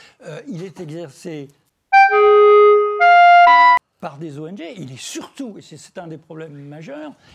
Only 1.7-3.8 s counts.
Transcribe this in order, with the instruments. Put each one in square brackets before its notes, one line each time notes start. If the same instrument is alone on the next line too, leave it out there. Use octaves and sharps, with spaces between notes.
[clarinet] G5
G#4
F5
B5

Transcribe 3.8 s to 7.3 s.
par des ONG, il est surtout, et c'est un des problèmes majeurs,